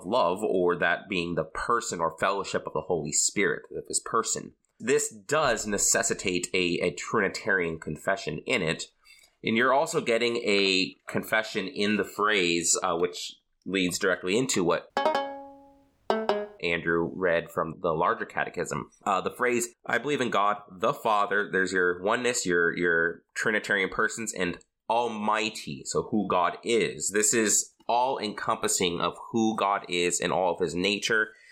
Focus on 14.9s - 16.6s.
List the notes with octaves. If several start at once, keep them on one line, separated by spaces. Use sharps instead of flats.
C#4
D#4
C#4
A3
G#3